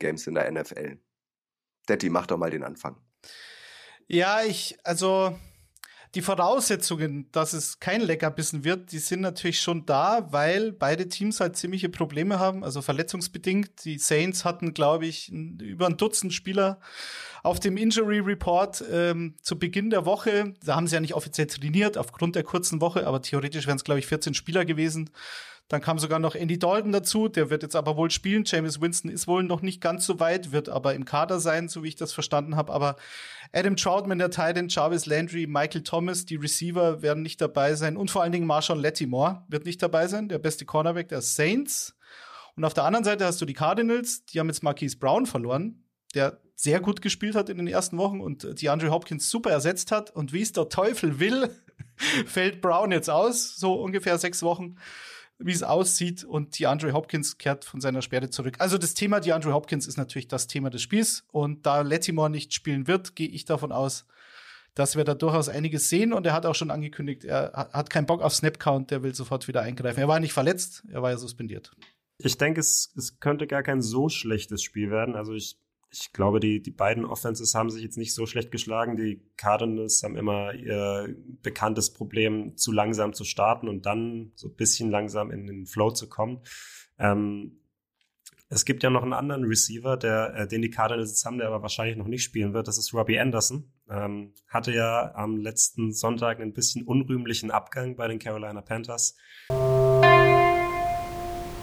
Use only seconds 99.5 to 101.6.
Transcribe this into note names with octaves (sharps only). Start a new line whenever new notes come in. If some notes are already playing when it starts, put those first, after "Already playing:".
Already playing: C3
F4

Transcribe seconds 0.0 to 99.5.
Games in der NFL? Detti, mach doch mal den Anfang. Ja, ich, also die Voraussetzungen, dass es kein Leckerbissen wird, die sind natürlich schon da, weil beide Teams halt ziemliche Probleme haben, also verletzungsbedingt. Die Saints hatten, glaube ich, über ein Dutzend Spieler auf dem Injury Report ähm, zu Beginn der Woche. Da haben sie ja nicht offiziell trainiert aufgrund der kurzen Woche, aber theoretisch wären es, glaube ich, 14 Spieler gewesen. Dann kam sogar noch Andy Dalton dazu, der wird jetzt aber wohl spielen. James Winston ist wohl noch nicht ganz so weit, wird aber im Kader sein, so wie ich das verstanden habe. Aber Adam Troutman, der Titan, Jarvis Landry, Michael Thomas, die Receiver werden nicht dabei sein und vor allen Dingen Marshawn Lattimore wird nicht dabei sein, der beste Cornerback der Saints. Und auf der anderen Seite hast du die Cardinals, die haben jetzt Marquise Brown verloren, der sehr gut gespielt hat in den ersten Wochen und die Andre Hopkins super ersetzt hat. Und wie es der Teufel will, fällt Brown jetzt aus, so ungefähr sechs Wochen, wie es aussieht. Und die Andre Hopkins kehrt von seiner Sperre zurück. Also das Thema die Andre Hopkins ist natürlich das Thema des Spiels. Und da Lettimore nicht spielen wird, gehe ich davon aus, dass wir da durchaus einiges sehen. Und er hat auch schon angekündigt, er hat keinen Bock auf Snapcount, der will sofort wieder eingreifen. Er war nicht verletzt, er war ja suspendiert. Ich denke, es, es könnte gar kein so schlechtes Spiel werden. Also ich, ich glaube, die, die beiden Offenses haben sich jetzt nicht so schlecht geschlagen. Die Cardinals haben immer ihr bekanntes Problem, zu langsam zu starten und dann so ein bisschen langsam in den Flow zu kommen. Ähm, es gibt ja noch einen anderen Receiver, der, äh, den die Cardinals jetzt haben, der aber wahrscheinlich noch nicht spielen wird. Das ist Robbie Anderson. Ähm, hatte ja am letzten Sonntag einen bisschen unrühmlichen Abgang bei den Carolina Panthers.